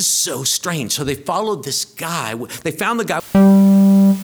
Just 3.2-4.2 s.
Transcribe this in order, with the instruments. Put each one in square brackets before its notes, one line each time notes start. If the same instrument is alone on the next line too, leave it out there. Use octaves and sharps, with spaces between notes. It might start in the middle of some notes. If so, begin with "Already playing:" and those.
[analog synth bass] G3